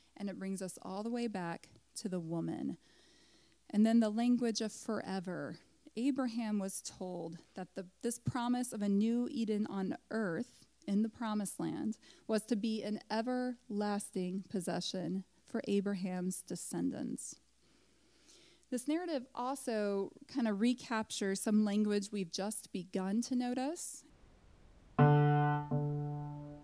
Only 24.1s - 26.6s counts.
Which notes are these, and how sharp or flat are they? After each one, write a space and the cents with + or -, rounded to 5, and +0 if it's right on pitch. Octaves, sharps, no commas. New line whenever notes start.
D3 +0
D3 -5